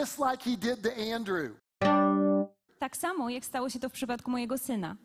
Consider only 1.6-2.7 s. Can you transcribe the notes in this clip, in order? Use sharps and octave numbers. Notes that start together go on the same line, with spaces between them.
G3 D4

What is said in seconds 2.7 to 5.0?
Tak samo, jak stało się to w przypadku mojego syna.